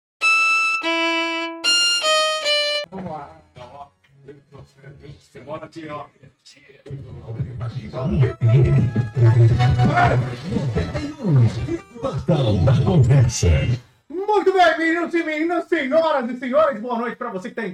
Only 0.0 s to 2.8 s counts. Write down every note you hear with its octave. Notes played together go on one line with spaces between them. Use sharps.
E6
E4
F6
D#5
D5